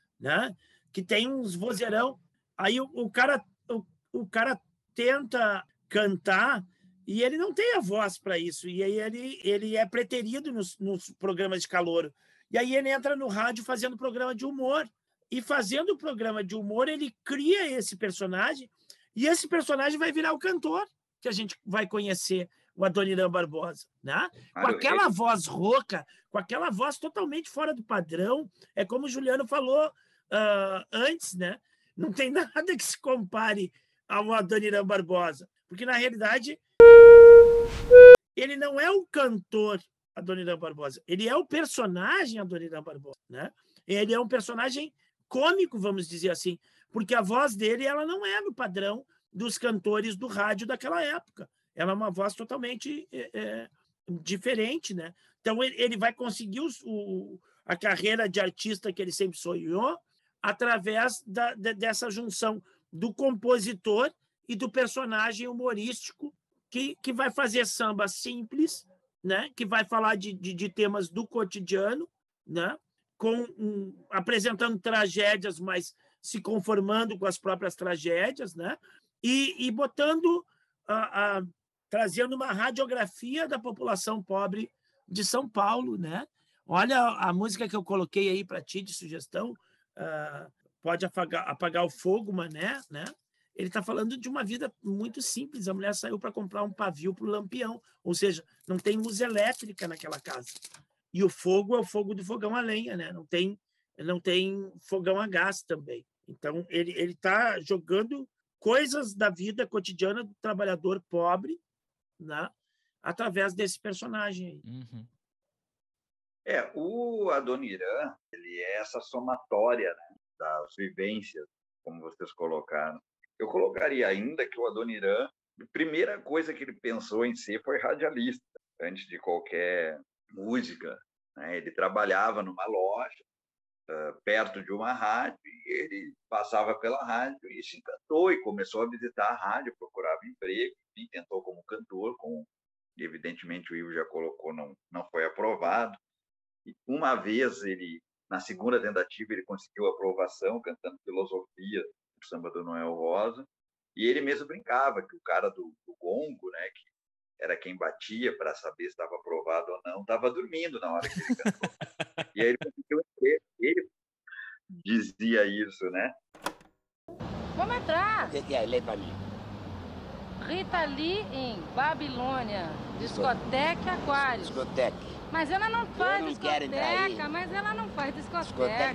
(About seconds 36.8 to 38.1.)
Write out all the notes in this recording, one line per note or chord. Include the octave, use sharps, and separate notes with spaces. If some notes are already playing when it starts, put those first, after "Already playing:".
Already playing: A#4
B4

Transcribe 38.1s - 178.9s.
ele não é o cantor Adoniran Barbosa, ele é o personagem Adoniran Barbosa, né? Ele é um personagem cômico, vamos dizer assim, porque a voz dele ela não é no padrão dos cantores do rádio daquela época. Ela é uma voz totalmente é, é, diferente, né? Então ele, vai conseguir o, a carreira de artista que ele sempre sonhou através da, de, dessa junção do compositor e do personagem humorístico que, que vai fazer samba simples, né? Que vai falar de, de, de temas do cotidiano, né? Com um, apresentando tragédias, mas se conformando com as próprias tragédias, né? E, e botando a, a trazendo uma radiografia da população pobre de São Paulo, né? Olha a música que eu coloquei aí para ti de sugestão, uh, pode apagar, apagar o fogo, mané, né? Ele está falando de uma vida muito simples. A mulher saiu para comprar um pavio para o lampião, ou seja, não tem luz elétrica naquela casa. E o fogo é o fogo do fogão a lenha, né? Não tem, não tem fogão a gás também. Então ele ele está jogando coisas da vida cotidiana do trabalhador pobre né? através desse personagem aí. Uhum. É, o Adoniran, ele é essa somatória né, das vivências, como vocês colocaram. Eu colocaria ainda que o Adoniran, a primeira coisa que ele pensou em ser foi radialista, antes de qualquer música. Né? Ele trabalhava numa loja, perto de uma rádio, e ele passava pela rádio e se encantou e começou a visitar a rádio, procurava emprego, enfim, tentou como cantor, com, evidentemente o Ivo já colocou, não, não foi aprovado. E uma vez ele, na segunda tentativa, ele conseguiu aprovação, cantando filosofia do samba do Noel Rosa, e ele mesmo brincava que o cara do, do gongo, né, que era quem batia para saber se estava aprovado ou não, estava dormindo na hora que ele cantou. e aí ele conseguiu ele dizia isso, né? Vamos entrar! O que é? Lê para mim. Rita Lee em Babilônia, Discoteque Aquário. Discoteque. Mas ela não faz não quero entrar aí. discoteca, mas ela não faz Discoteca discoteca.